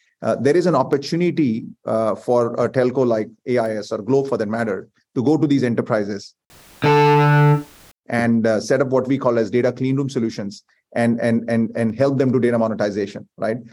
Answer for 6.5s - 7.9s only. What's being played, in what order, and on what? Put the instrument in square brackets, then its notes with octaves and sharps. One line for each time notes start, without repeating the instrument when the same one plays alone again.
[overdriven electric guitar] D3 A4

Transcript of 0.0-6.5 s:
uh, there is an opportunity uh, for a telco like ais or globe for that matter to go to these enterprises